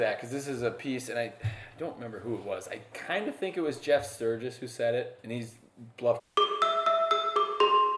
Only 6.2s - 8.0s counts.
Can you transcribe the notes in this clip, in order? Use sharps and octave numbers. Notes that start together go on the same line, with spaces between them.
G#4 D6
E5 E6
E5 E6
G#4 E6
G#4 D6
G#4 C6